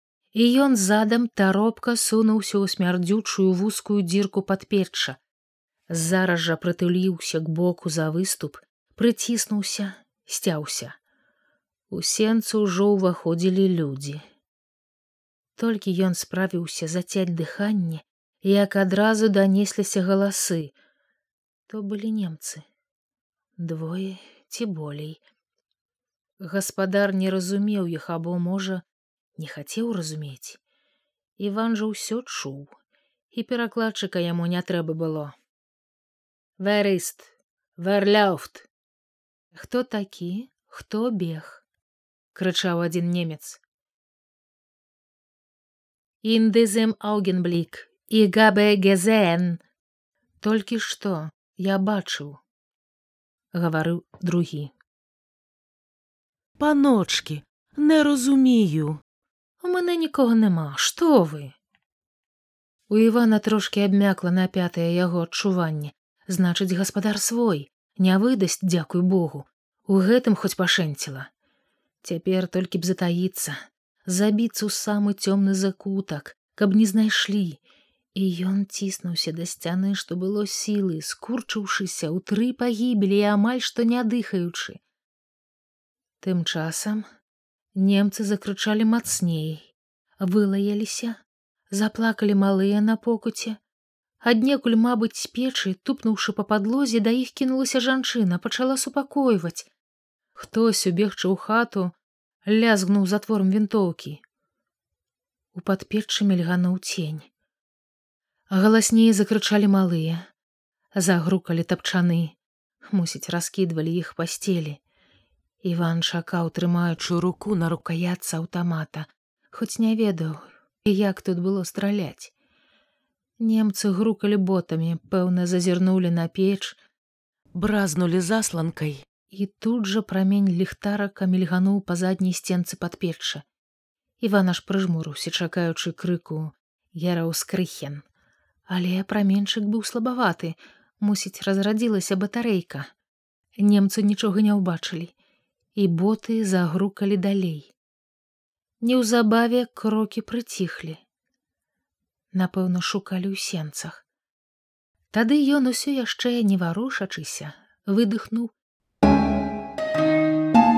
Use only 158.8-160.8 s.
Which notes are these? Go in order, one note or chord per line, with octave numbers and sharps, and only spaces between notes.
D2 G#3 C#4 E5 G5 G#5
D#5
D#3 D#4
A#3 F5 G#5 A5